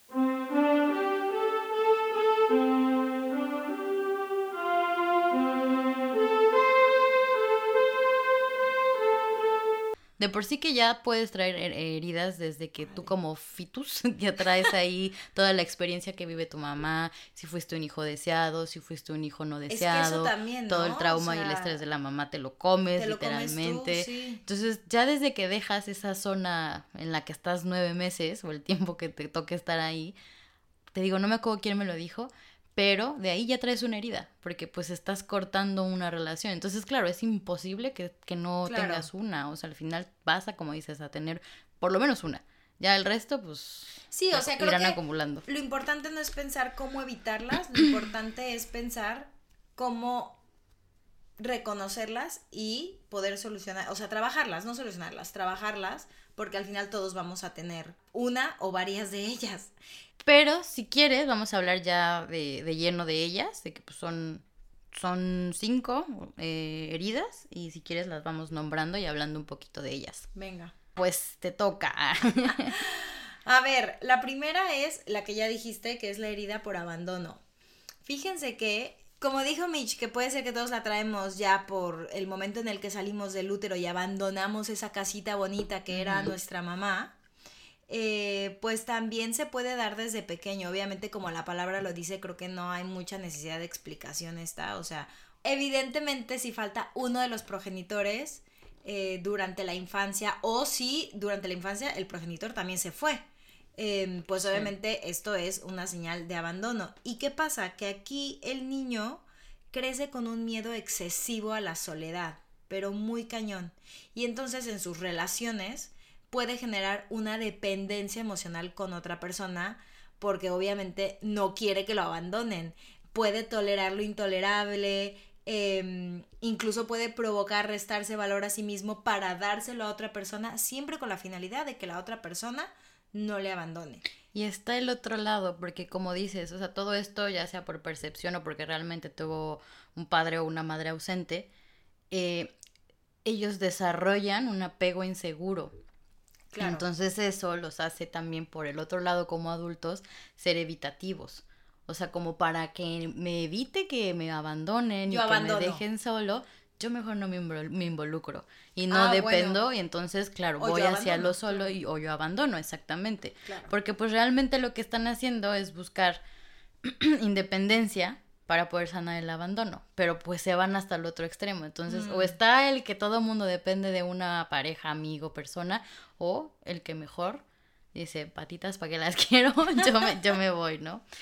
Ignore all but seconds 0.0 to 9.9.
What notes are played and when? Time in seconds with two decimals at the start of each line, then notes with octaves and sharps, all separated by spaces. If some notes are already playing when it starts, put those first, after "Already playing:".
0.11 C4
0.52 D4
0.92 G4
1.32 A4
1.72 A4
2.13 A4
2.53 C4
3.33 D4
3.73 G4
4.55 F4
5.34 C4
6.16 A4
6.55 C5
7.37 A4
7.77 C5
8.57 C5
8.97 A4
9.38 A4